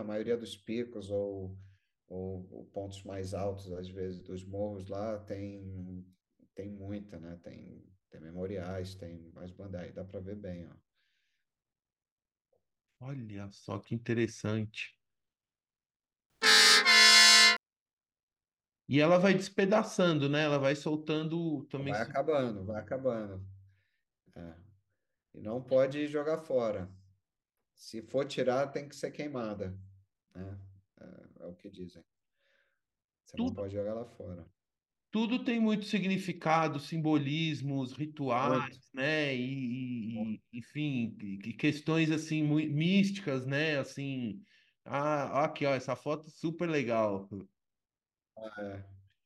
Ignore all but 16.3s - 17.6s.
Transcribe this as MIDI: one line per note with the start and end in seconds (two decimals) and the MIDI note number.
16.44 16.79 56
16.44 16.79 59
16.44 16.79 60
16.44 16.79 68
16.44 16.79 69
16.86 17.53 57
16.86 17.53 69
16.86 17.53 71
16.86 17.53 77
16.86 17.53 84